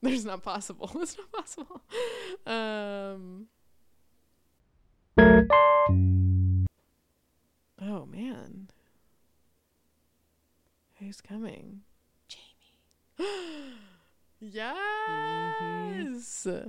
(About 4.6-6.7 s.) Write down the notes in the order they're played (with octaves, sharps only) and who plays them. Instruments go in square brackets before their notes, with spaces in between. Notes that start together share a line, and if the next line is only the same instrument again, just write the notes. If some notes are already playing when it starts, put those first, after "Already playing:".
[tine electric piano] G1 C2 F#3 A3 A#4 G#6
D5 A5 C6
F#2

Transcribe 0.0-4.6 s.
There's not possible. It's not possible. Um.